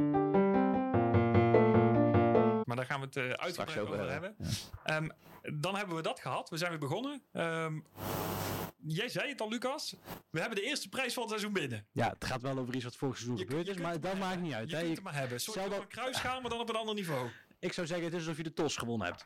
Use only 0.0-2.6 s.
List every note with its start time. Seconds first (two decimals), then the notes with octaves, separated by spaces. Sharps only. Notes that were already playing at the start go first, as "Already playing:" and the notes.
Already playing: D3
0.14 G4
0.34 G3
0.54 C4
0.74 C4
0.94 A#2
1.14 A#2
1.34 A#2
1.54 A3
1.74 A#2
1.94 D4
2.14 A#2
2.35 A3